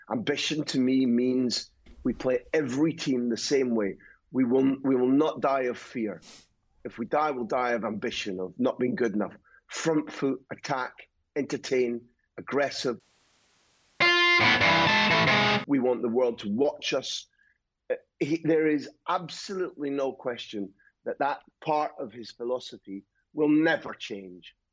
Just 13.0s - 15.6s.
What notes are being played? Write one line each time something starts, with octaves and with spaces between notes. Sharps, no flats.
F4
A2 B3
G2 E3
G#3 A5
E3 A3
C3 G#3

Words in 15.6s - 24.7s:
We want the world to watch us. Uh, he, there is absolutely no question that that part of his philosophy will never change,